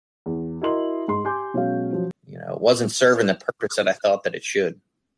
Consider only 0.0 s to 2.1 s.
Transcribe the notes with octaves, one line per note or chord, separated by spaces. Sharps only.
E2
E4 F#4 A#4 D#5 C6 F#7
G#2 C6
G4 G#5 C6 D6 G6
B2 F#3 G#3 C#4 F5
F3 F#3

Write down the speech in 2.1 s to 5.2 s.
You know, it wasn't serving the purpose that I thought that it should.